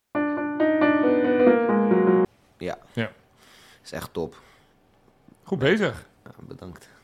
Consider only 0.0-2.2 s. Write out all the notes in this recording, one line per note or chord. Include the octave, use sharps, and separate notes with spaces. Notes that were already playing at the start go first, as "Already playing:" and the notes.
D4
D4
D#4
D4
B3
B3
B3
A#3
G#3
F#3
F#3